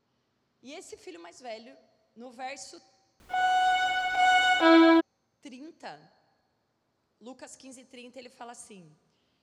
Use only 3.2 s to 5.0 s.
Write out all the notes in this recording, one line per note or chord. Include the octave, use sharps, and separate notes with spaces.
F#5
F#5
E4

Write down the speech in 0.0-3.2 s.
E esse filho mais velho, no verso